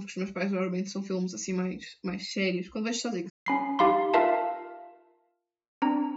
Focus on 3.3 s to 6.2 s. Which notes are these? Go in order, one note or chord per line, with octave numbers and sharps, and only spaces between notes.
C#4 B5 C7
D#4 G4 F5 B5 C6
F4 A#4 E5 F5 A5
C4 D4 A#5